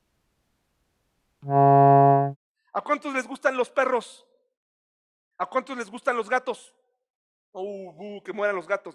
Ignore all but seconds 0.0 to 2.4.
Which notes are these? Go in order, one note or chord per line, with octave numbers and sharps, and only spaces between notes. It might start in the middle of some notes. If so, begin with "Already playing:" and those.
C#3